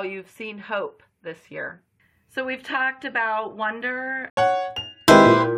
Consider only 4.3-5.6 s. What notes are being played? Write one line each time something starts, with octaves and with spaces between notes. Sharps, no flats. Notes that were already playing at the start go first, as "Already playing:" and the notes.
C#5 F#5
F7
D#3 G#3 C4 E4 G4 B4 C5
A#2